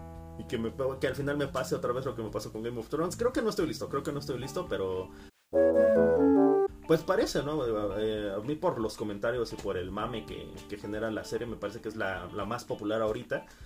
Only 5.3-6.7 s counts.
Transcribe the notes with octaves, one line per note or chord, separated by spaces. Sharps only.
E2 C#5
A3 C#5
E2 B4
C#4 A4
D3 G4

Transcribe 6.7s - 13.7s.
pues parece, ¿no? Eh, a mí por los comentarios y por el mame que, que genera la serie me parece que es la, la más popular ahorita